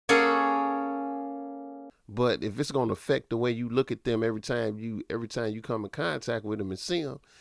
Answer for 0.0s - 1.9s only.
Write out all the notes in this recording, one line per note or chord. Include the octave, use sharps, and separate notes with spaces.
A#3 C#4 G#4 A4 F#5